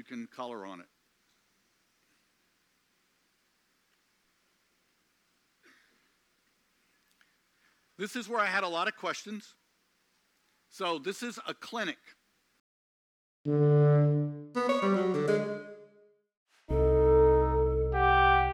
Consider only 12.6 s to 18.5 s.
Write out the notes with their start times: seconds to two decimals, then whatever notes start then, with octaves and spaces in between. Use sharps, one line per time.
13.47 D3
14.56 B3
14.69 C#5
14.82 G3
14.95 F#3
15.14 D3
15.28 G#3
16.70 C2 D#4 A4
17.94 G4 F#5